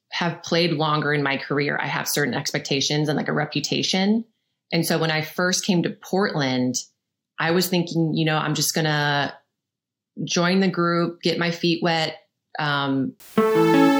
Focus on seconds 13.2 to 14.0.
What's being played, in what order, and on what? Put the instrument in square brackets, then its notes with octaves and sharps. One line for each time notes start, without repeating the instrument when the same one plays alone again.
[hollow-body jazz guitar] A3 [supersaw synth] A4
[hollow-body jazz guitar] E3
C#4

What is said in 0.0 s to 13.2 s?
have played longer in my career, I have certain expectations and like a reputation. And so when I first came to Portland, I was thinking, you know, I'm just going to join the group, get my feet wet, um,